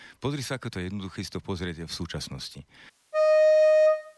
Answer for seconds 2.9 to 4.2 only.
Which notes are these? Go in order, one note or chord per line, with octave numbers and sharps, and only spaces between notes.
D#5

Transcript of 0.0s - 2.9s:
Pozri sa, ako to je jednoduché si to pozrieť v súčasnosti.